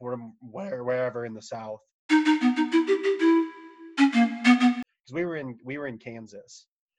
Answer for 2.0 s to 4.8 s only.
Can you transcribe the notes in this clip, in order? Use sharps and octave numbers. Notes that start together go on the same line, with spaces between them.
D#4
D#4
B3
D#4
E4
G4
G4
E4
C#4
A#3
B3
B3